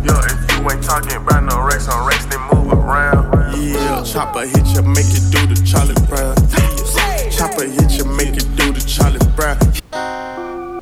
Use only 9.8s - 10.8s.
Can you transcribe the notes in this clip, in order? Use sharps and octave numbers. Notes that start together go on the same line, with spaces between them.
C4 D#4 F#4
F4 F#5 D6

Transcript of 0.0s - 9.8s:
Yeah, if you ain't talking about no racks on racks, then move around. Yeah, chopper hit you, make it do the Charlie Brown. Yeah. Chopper hit you, make it do the Charlie Brown.